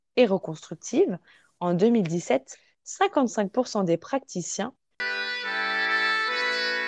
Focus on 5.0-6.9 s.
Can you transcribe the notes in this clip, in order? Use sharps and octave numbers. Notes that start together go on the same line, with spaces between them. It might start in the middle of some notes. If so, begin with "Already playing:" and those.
Already playing: A3 D4 G4 B4
G3 C#4 E4 G4 A4
A4
A3 C#4 F#4 B4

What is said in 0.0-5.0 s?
et reconstructive, en 2017, 55% des praticiens